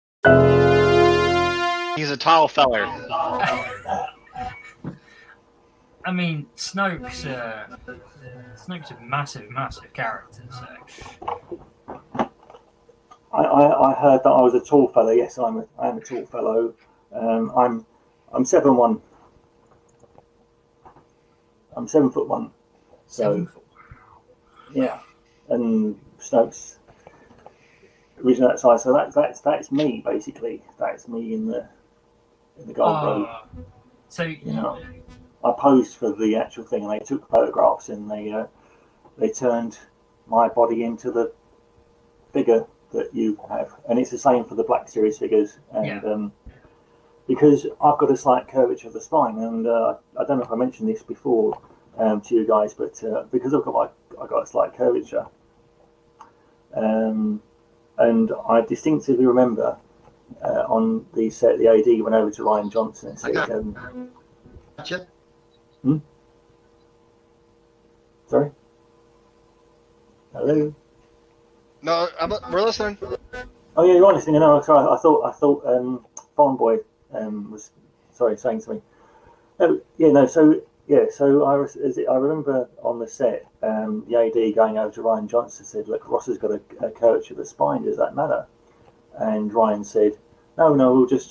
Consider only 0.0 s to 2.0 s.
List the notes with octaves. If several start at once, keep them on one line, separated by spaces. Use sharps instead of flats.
F1 F4 G#4 E5 F#6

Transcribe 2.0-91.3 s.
he's a tall feller. I mean, Snoke's uh, Snoke's a massive, massive character. So I, I, I heard that I was a tall fellow. Yes, I'm a, I am a tall fellow. Um, I'm I'm seven one. I'm seven foot one. So seven foot. yeah, and Snoke's originally that size. So that's that's that's me basically. That's me in the in the gold robe. Oh, so you know. I posed for the actual thing, and they took photographs, and they uh, they turned my body into the figure that you have, and it's the same for the Black Series figures. And Yeah. um, because I've got a slight curvature of the spine, and uh, I don't know if I mentioned this before um, to you guys, but uh, because I've got my I've got a slight curvature, um, and I distinctively remember uh, on the set the AD went over to Rian Johnson and said. Um, Gotcha. Sorry. Hello. No, I'm, we're listening. Oh yeah, you're listening. No, sorry. I thought I thought um, Farm Boy um, was sorry saying something. No, yeah, no. So yeah, so I I remember on the set, um, the AD going over to Rian Johnson said, "Look, Ross has got a, a curvature of the spine. Does that matter?" And Ryan said, "No, no, we'll just